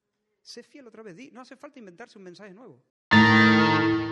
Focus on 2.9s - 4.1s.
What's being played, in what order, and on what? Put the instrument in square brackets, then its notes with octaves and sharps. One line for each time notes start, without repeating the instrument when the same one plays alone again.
[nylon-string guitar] A2 [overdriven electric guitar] D#3 [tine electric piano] A6